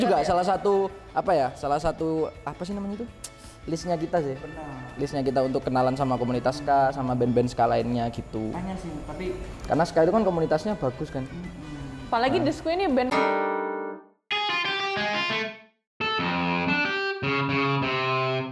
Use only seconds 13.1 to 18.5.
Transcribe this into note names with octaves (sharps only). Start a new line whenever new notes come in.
G3 A3 D4 D#4 A#4
G#4
F4
G4
G4
G#3
F4
A3
A4
F2
D4
G4
C#3
C#3
C3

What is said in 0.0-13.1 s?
juga salah satu apa ya? Salah satu apa sih namanya itu? Listnya kita sih. Listnya kita untuk kenalan sama komunitas ska, sama band-band ska lainnya gitu. Tanya sih, tapi Karena ska itu kan komunitasnya bagus kan. Apalagi The Squid ini band